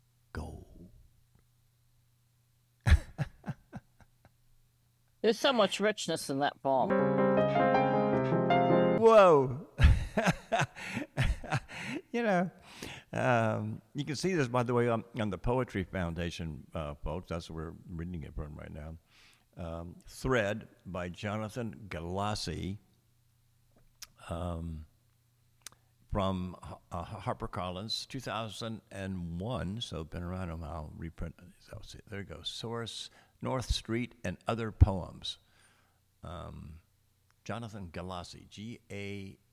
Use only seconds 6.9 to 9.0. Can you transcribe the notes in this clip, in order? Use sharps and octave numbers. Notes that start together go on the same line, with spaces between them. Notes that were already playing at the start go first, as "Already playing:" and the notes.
Already playing: G3 C4 C#5
C#3
G3 C4
C#3 D#5
G#3 C4 F5
C#3 G5
G#3 C4
C3
F3 G#3 C4
C3 F5
F3 G#3 C4